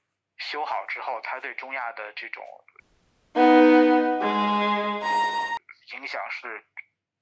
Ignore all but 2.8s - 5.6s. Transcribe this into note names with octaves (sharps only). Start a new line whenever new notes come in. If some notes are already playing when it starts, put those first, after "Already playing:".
B3 D#4
G#3
A#5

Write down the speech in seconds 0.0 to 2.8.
修好之后，它对中亚的这种